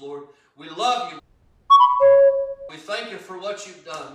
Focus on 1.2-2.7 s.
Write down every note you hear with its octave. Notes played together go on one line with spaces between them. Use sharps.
C#6
B5
C#5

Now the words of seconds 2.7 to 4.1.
We thank you for what you've done.